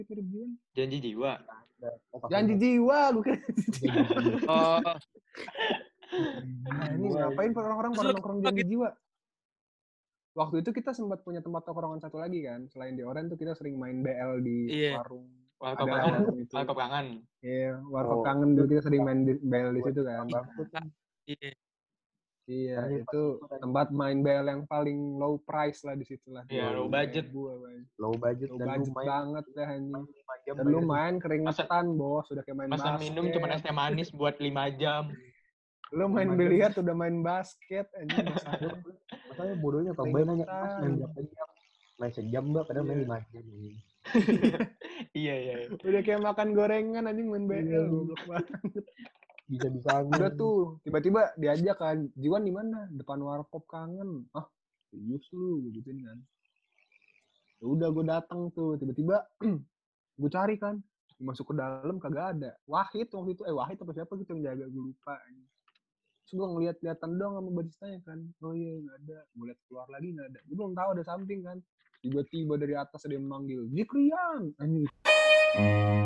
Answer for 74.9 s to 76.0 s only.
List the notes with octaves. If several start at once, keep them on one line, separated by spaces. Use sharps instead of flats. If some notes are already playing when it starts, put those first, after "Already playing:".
D#5
G#2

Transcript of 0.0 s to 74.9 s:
mirip-mirip Jiwan? Janji jiwa. Oh, Janji jiwa. Gue kira. Oh, Nah, ini ngapain orang-orang pada nongkrong janji jiwa? Waktu itu kita sempat punya tempat tongkrongan satu lagi kan. Selain di Oren tuh kita sering main BL di Iya. warung. Warkop Ada kangen. warung. Warkop kangen. Iya, warkop Oh. kangen dulu kita sering main di BL di situ kan. iya. Iya, Karena itu tempat main BL yang paling low price lah di situ lah. Iya, low budget. Gua. Low budget Low dan budget main banget dah anjing. 5 jam. Dan lu main keringetan, bos. Udah kayak main basket. minum cuma es teh manis buat 5 jam. Lu main Lima biliar udah main basket anjing. Makanya bodohnya kalau main nanya, mas main berapa jam? Main sejam mbak, padahal main Iya. 5 jam. nih. Iya, iya. iya. Udah kayak makan gorengan anjing main BL. Iya. Goblok banget. Bisa-bisa Udah tuh, tiba-tiba diajak kan, Jiwan di mana? Depan warkop kangen. Ah, serius lu, gituin kan. Ya udah gue datang tuh, tiba-tiba gue cari kan, masuk ke dalam kagak ada. Wahid waktu itu, eh Wahid apa siapa gitu yang jaga gue lupa. Terus gue ngeliat-liatan doang sama baristanya kan. Oh iya nggak ada. Gue liat keluar lagi nggak ada. Gue belum tahu ada samping kan. Tiba-tiba dari atas ada yang manggil, Zikrian! Anjing,